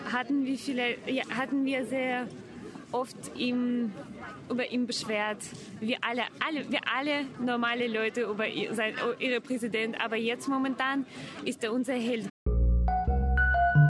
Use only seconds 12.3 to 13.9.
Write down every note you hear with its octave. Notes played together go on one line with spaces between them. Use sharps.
A#1
F#5
C2
F#6
F5
D3